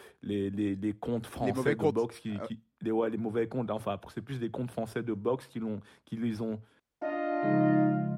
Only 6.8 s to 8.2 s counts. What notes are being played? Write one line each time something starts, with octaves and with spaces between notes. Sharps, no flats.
D4 F4 D#5
C#3 F3 G#3 D#4